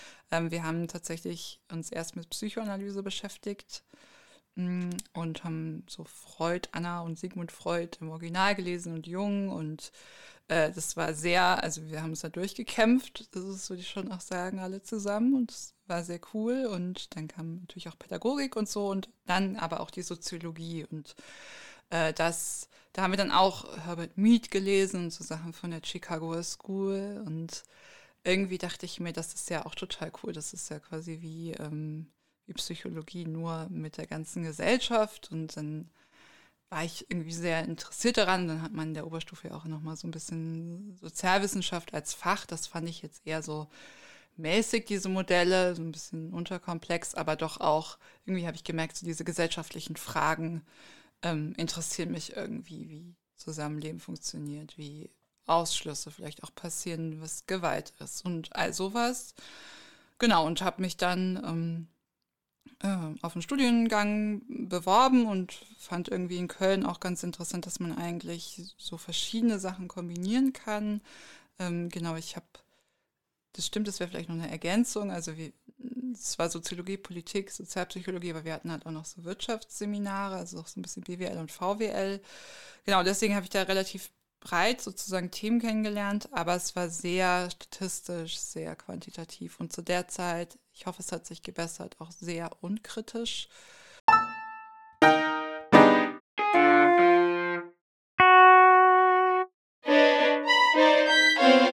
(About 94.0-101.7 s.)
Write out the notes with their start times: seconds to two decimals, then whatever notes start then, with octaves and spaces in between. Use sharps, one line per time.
94.08 A5 E6
95.02 D#4 A#4 G5
95.72 G3 B3 D4 D#4 G4 G#4
96.39 G#4
96.54 D3 F4
96.99 F3
98.20 F#4
99.87 D4 B4 C#5 D#5
100.44 A#5 B5
100.74 D#4 C5 D5
101.08 G6 B6
101.39 B3 C4 F4 C5 C#5 F5